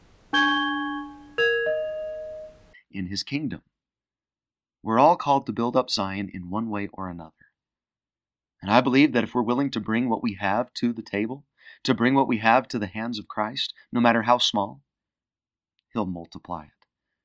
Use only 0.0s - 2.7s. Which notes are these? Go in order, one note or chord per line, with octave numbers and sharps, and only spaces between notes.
D4 G#5 C#6 G6 G#6 G7
A#4 G#6 F7
D#5